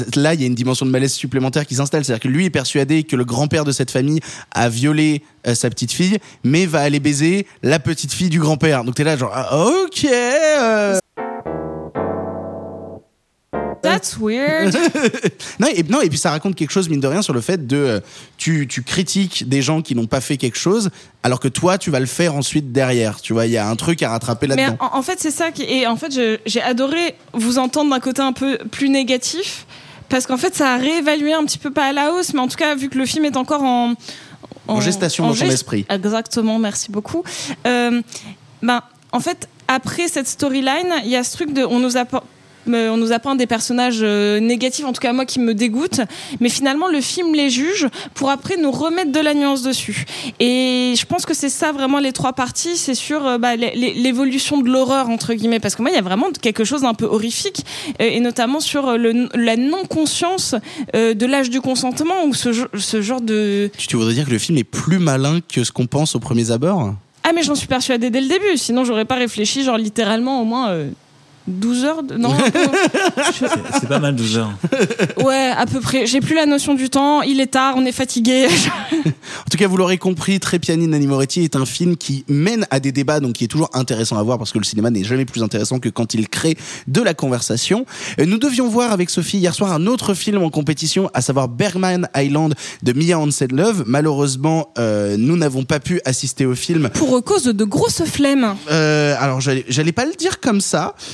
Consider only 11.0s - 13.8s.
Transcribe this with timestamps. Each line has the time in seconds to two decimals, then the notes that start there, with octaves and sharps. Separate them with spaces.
11.17 A#3 C4 F#4 A4 A#4
11.46 D#2 E3 E4
11.95 F#2 D3 E3 A3 C4
13.53 D2 F3 G#3 A#3 A#4 C5